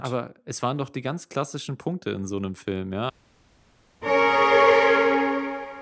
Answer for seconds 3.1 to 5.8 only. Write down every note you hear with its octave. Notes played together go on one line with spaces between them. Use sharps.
C#4 G#4 A#4 C#5